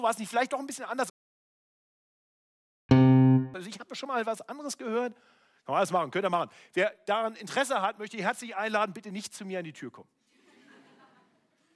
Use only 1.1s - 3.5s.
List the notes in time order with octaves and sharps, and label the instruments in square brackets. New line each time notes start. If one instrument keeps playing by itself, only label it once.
[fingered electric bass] C3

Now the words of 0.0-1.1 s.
War es nicht vielleicht doch ein bisschen anders?